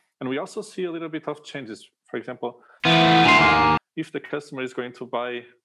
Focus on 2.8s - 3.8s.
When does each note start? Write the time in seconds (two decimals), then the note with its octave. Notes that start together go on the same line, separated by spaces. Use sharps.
2.85 E3 F3 A3 B3
3.25 D2 D3 G#5 A#5 C6
3.39 D#2 A#3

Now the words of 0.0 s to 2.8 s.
And we also see a little bit of changes. For example,